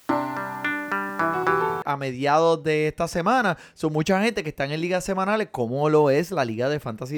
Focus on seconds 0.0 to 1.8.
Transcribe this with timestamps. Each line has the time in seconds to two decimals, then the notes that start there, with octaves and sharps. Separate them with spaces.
0.09 C3 D4
0.37 G3
0.65 D4
0.92 G3
1.19 E3 E4
1.33 F#4
1.46 E3 G4
1.61 A4